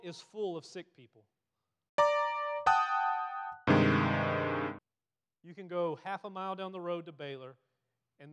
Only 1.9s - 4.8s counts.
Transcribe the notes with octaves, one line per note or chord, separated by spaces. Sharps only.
D5 A#5 D6
F#5 G5 A5 D#6 F#6
G2 C3 D#3 G#3